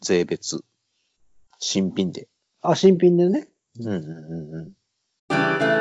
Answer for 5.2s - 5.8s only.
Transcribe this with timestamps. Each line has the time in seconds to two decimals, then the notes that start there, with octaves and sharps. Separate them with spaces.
5.30 C#3 E3 G3 D4 G4
5.60 C#3 E3 A3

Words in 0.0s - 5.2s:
税別。新品で。あ、新品でね。うんうんうんうん。